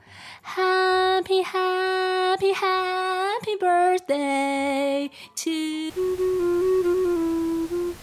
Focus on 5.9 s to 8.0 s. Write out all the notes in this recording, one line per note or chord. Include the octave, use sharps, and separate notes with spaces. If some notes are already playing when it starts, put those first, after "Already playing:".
F#4
F#4
F4
F#4
F4
F#4
F4
E4
F4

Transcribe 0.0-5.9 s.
Happy Happy birthday to